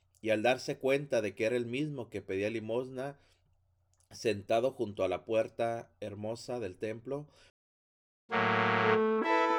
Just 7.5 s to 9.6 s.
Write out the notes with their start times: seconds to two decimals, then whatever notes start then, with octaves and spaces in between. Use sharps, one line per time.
8.31 A2 F#3 A#3
8.83 A3
9.24 E4 A4 B4 E5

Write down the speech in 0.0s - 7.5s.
y al darse cuenta de que era el mismo que pedía limosna, sentado junto a la puerta hermosa del templo,